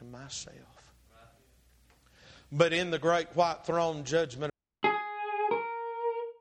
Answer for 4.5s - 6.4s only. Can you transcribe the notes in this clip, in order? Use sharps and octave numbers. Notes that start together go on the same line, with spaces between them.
G#4
A#4